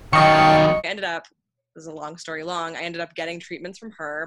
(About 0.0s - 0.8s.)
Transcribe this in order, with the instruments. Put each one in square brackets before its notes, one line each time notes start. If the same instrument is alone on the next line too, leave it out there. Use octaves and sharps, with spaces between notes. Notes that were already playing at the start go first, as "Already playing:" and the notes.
[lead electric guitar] D#3 F#3 [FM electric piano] D#5 C#7 [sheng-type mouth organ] F5 G5 A5 [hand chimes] C#6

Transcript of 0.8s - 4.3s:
ended up this is a long story long. I ended up getting treatments from her.